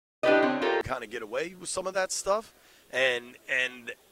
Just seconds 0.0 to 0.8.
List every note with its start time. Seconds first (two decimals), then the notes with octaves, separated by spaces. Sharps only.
0.23 D4 E4 G4 B4 D5 D#5
0.42 C4 C#5
0.61 F4 G4 A4 A#4 C#5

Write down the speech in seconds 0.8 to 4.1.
kind of get away with some of that stuff, and and